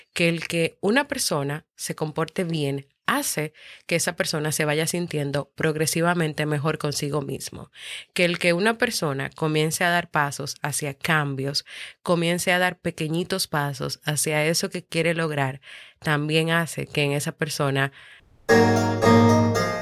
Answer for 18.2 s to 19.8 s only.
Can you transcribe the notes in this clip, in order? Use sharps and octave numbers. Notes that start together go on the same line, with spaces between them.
G#2 D#3 F#3 A#3 C#5
F5
A#1 G#2 F3 A#3 C#5
D#5
F3 G#3 F5